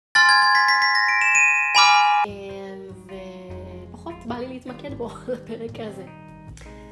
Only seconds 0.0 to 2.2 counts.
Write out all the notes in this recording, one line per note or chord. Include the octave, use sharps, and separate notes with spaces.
G#5 C6 F6 A6
G#6
G#6
B6
B6
B6
A#6
D7
E7
D#7
G#5 B5 D6 F6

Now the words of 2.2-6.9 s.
ופחות בא לי להתמקד בו לפרק הזה.